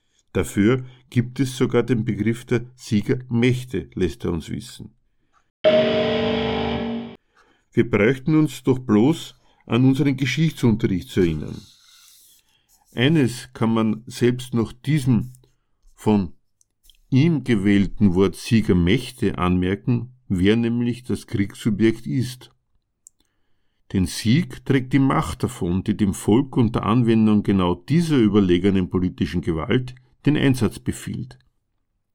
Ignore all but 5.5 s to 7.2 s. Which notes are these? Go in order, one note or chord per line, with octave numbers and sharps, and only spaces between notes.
A#3 G4 A4 D#5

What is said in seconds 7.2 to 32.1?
Wir bräuchten uns doch bloß an unseren Geschichtsunterricht zu erinnern. Eines kann man selbst noch diesem von ihm gewählten Wort Siegermächte anmerken, wer nämlich das Kriegssubjekt ist. Den Sieg trägt die Macht davon, die dem Volk unter Anwendung genau dieser überlegenen politischen Gewalt den Einsatz befiehlt.